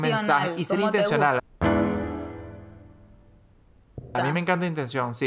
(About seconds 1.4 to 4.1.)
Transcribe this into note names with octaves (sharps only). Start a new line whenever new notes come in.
E2 G#2 E3 D4